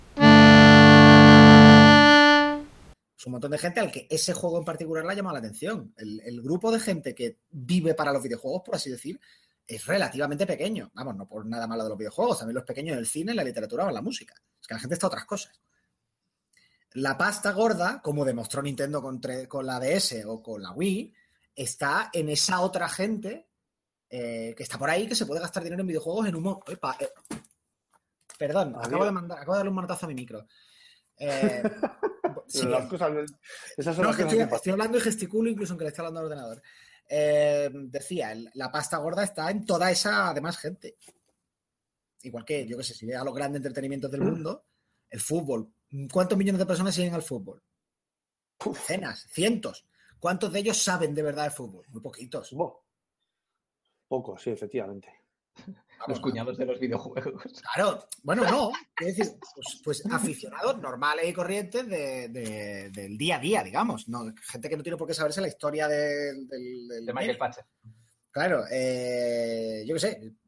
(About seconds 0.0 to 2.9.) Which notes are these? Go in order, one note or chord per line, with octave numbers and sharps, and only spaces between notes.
G2 D3 A3 D4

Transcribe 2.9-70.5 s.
Es un montón de gente al que ese juego en particular le ha llamado la atención. El, el, grupo de gente que vive para los videojuegos, por así decir, es relativamente pequeño. Vamos, no por nada malo de los videojuegos, también los pequeños del cine, la literatura o la música. Es que la gente está a otras cosas. La pasta gorda, como demostró Nintendo con, con la DS o con la Wii, está en esa otra gente eh, que está por ahí que se puede gastar dinero en videojuegos en un... Eh, perdón, acabo de, mandar, acabo de darle un manotazo a mi micro. Eh, estoy, hablando y gesticulo incluso aunque le esté hablando al ordenador. Decía, la pasta gorda está en toda esa además gente. Igual que, yo qué sé, si ve a los grandes entretenimientos del mundo, el fútbol. ¿Cuántos millones de personas siguen al fútbol? Cenas, cientos. ¿Cuántos de ellos saben de verdad de fútbol? Muy poquitos. Pocos, sí, efectivamente. Los cuñados de los videojuegos. Claro, bueno, no. Es decir, pues, pues aficionados normales y corrientes del día a día, digamos. No, gente que no tiene por qué saberse la historia del. de Michael Patcher. Claro, eh, yo qué sé,